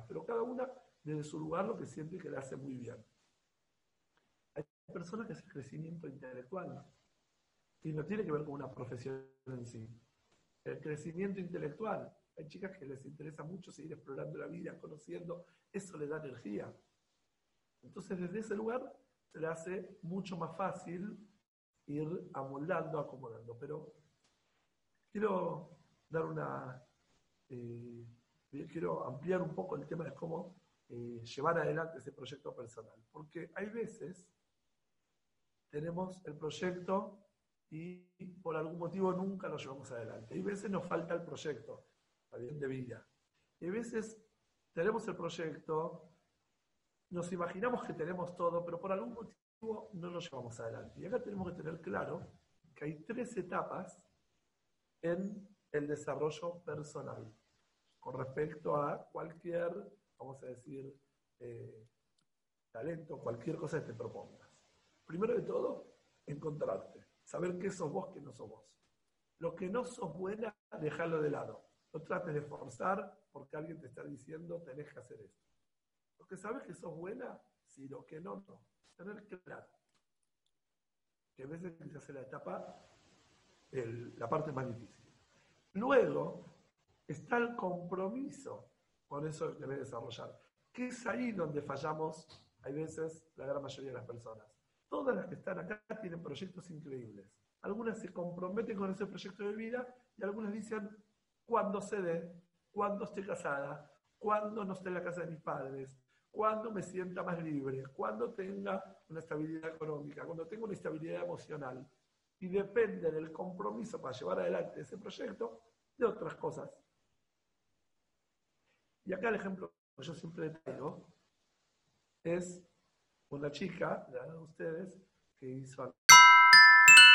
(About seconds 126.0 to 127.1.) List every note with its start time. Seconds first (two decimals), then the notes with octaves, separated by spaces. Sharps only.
126.09 B5 E6 G6 C7
126.53 A6
126.88 E7
126.97 F#6 F#7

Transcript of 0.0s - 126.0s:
pero cada una desde su lugar lo que siente que le hace muy bien. Hay personas que hacen crecimiento intelectual y no tiene que ver con una profesión en sí. El crecimiento intelectual. Hay chicas que les interesa mucho seguir explorando la vida, conociendo, eso le da energía. Entonces, desde ese lugar se le hace mucho más fácil ir amoldando, acomodando. Pero quiero dar una. Eh, quiero ampliar un poco el tema de cómo eh, llevar adelante ese proyecto personal. Porque hay veces tenemos el proyecto y por algún motivo nunca lo llevamos adelante. Hay veces nos falta el proyecto, también de vida. Y hay veces tenemos el proyecto, nos imaginamos que tenemos todo, pero por algún motivo no lo llevamos adelante. Y acá tenemos que tener claro que hay tres etapas en el desarrollo personal con respecto a cualquier, vamos a decir, eh, talento, cualquier cosa que te propongas. Primero de todo, encontrarte, saber qué sos vos, qué no sos vos. Lo que no sos buena, déjalo de lado. No trates de forzar porque alguien te está diciendo tenés que hacer esto. Lo que sabes que sos buena, sí, lo que no, no. Tener claro. Que a veces se hace la etapa, la parte más difícil. Luego está el compromiso con eso que debes desarrollar. Que es ahí donde fallamos, hay veces, la gran mayoría de las personas. Todas las que están acá tienen proyectos increíbles. Algunas se comprometen con ese proyecto de vida y algunas dicen, cuando se dé, cuando esté casada, cuando no esté en la casa de mis padres, cuando me sienta más libre, cuando tenga una estabilidad económica, cuando tenga una estabilidad emocional. Y depende del compromiso para llevar adelante ese proyecto de otras cosas. Y acá el ejemplo que yo siempre traigo es una chica, de ustedes, que hizo